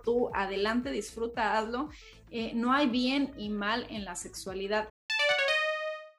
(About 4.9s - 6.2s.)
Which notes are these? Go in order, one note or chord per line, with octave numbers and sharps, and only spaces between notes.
A5
D5
F#5
C#5
D#5